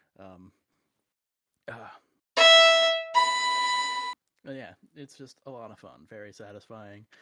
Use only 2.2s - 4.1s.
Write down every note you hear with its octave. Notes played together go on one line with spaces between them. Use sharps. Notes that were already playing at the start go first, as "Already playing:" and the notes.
E5
B5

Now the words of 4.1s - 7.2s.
yeah, it's just a lot of fun, very satisfying.